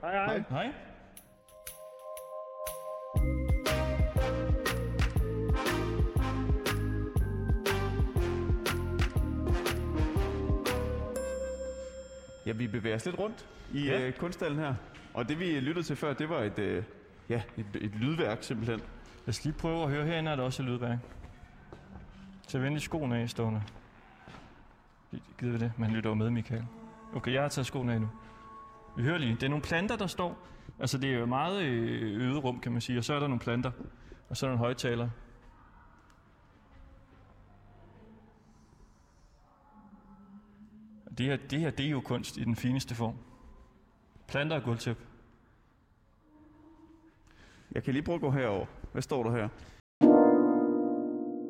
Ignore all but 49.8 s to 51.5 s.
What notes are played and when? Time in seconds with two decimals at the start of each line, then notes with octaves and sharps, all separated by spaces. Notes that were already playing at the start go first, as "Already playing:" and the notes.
50.01 A#3 B3 D4 D#4 F4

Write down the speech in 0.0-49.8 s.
Hej, hej. Hej. Hej. Ja, vi bevæger os lidt rundt i Ja. øh, kunsthallen her. Og det vi lyttede til før, det var et, øh, ja, et, et lydværk simpelthen. Lad os lige prøve at høre. Herinde er der også et lydværk. Så venlig skoene af stående. Gider vi det? Man lytter jo med, Michael. Okay, jeg har taget skoene af nu. Vi hører lige. Det er nogle planter, der står. Altså, det er jo meget øh, øde rum, kan man sige. Og så er der nogle planter. Og så er der nogle højtaler. Det her, det her, det er jo kunst i den fineste form. Planter og gulvtæp. Jeg kan lige prøve at gå herover. Hvad står der her?